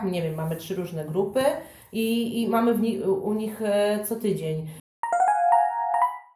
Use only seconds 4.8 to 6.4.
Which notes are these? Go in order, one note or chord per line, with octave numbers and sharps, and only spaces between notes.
A#5
F5
F#5
G#5
A#5
A#5
B5